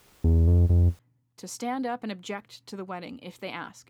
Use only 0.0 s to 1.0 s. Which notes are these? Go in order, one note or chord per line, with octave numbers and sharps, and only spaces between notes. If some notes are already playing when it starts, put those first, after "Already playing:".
E2
F2
F2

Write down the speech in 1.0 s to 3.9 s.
to stand up and object to the wedding if they ask.